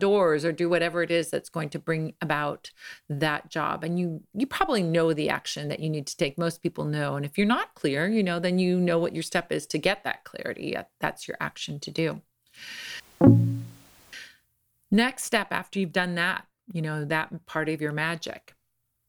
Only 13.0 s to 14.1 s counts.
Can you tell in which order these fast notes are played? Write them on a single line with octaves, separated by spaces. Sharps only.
F3 C#4 A#2